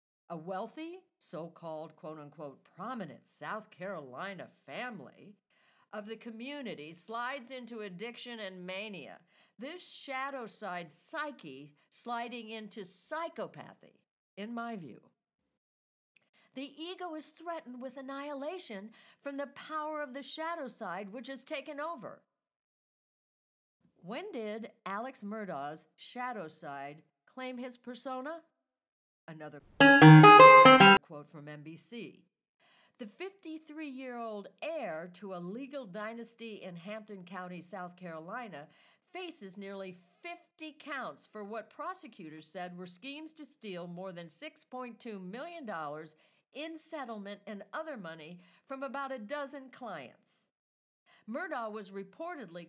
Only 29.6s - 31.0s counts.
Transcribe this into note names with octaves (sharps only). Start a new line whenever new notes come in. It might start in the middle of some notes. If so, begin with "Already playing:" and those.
C#4
D#3
G#4
C5
C4
G3